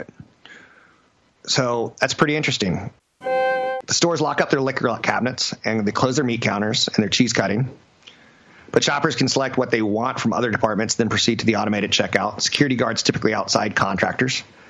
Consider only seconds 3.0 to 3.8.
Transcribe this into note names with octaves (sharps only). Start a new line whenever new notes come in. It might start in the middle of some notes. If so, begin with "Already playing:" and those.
C5 G5